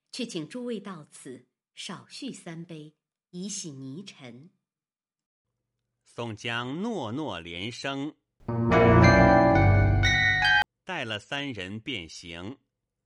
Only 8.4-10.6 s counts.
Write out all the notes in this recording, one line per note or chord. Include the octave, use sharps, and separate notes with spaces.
A#2
A#1 F2 A#2 A#3 E4 F#5
B1 C#4 E4 D5 G5 C7
G1 F#5
F#5 A#6 B6
G#5 G6